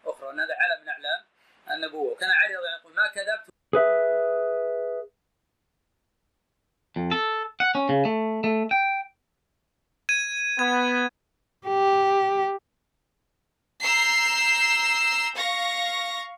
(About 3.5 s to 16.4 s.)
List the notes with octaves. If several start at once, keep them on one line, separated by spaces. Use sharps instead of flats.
G#4 B4 E5
F2
A4
F#5
C#4
C#3
A3
A3
G5
G#6 D#7
B3 G#6
G4
A#5 E6 G6 C7
F5 C#6 A#6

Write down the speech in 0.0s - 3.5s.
أخرى أن هذا علم من أعلام النبوة. وكان علي رضي يقول ما كذبت